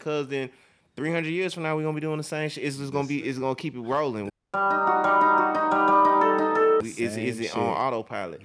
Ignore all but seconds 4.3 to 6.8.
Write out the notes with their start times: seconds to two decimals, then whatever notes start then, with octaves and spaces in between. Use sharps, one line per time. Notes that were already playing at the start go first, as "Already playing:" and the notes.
4.54 G3
4.70 D#4
4.87 F#4
5.04 G3
5.21 D#4
5.38 F#4
5.55 D#4
5.71 G3
5.88 G3
6.05 D#4
6.21 A4
6.38 D#4
6.55 A4